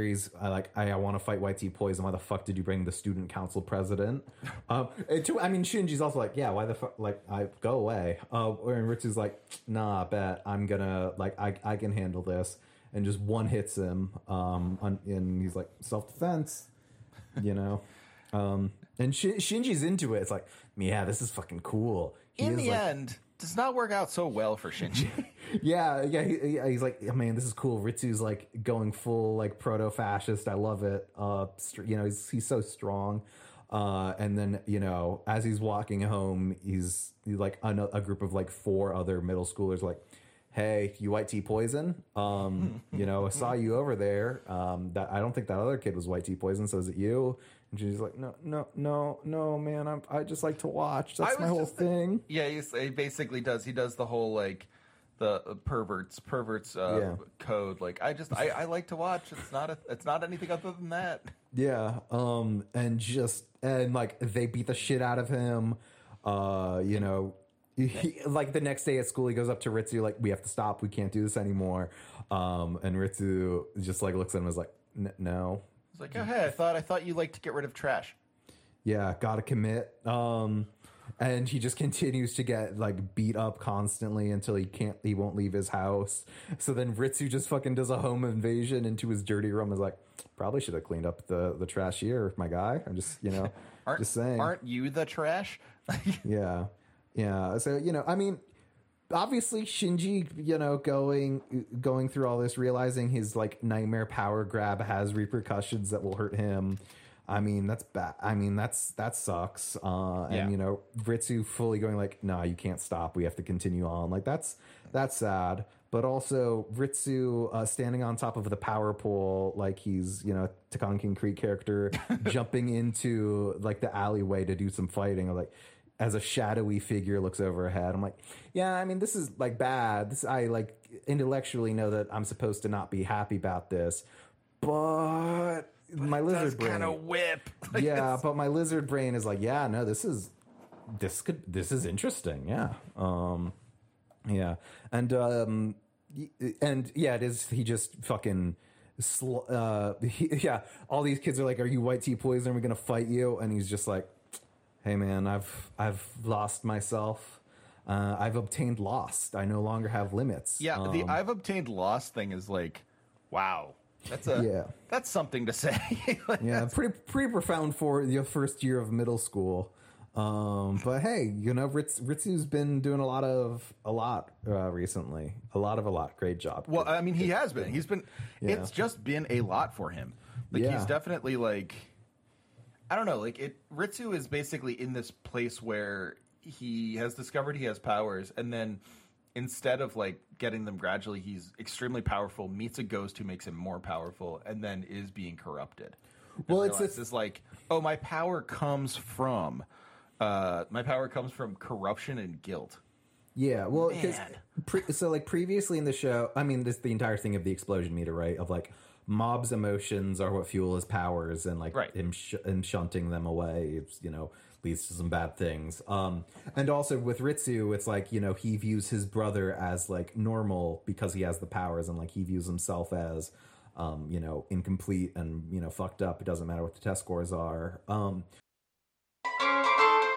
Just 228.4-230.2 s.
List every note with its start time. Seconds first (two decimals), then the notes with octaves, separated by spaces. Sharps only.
229.25 B5
229.40 C#4 C5 C#5 D6
229.64 C5 A#5 B5 D6
229.78 D#4 A4 C6 C#6
230.02 C5